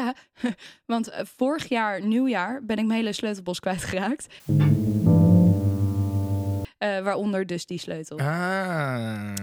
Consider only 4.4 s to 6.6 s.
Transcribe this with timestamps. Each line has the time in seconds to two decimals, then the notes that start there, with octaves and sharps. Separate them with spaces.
4.48 G#2 D3
4.68 A2
4.87 G#2
5.00 E3
5.06 G2
5.26 G#2 F3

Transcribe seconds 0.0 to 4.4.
Ja, want eh, vorig jaar, nieuwjaar, ben ik mijn hele sleutelbos kwijtgeraakt.